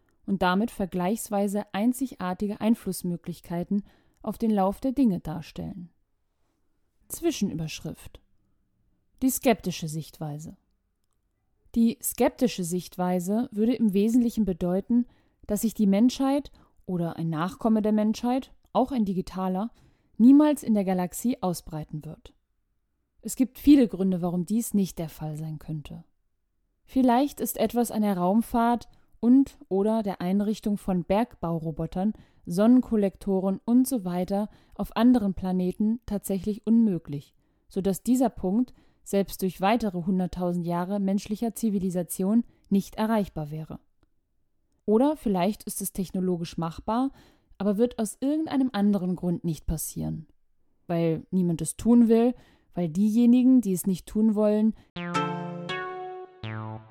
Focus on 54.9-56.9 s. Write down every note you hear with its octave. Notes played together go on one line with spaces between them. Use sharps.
F3
D3 A4 C5
F#4 C#5
A2